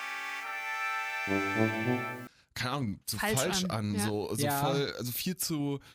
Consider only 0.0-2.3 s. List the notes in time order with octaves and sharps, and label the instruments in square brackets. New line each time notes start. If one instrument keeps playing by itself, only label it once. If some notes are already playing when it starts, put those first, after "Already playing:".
Already playing: [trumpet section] A3 C#4 G4
D4 A4 E5 G5
[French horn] G2
A2
B2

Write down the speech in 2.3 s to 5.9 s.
keine Ahnung, so Falsch falsch, an, an, ja. so, so Ja. voll, also viel zu,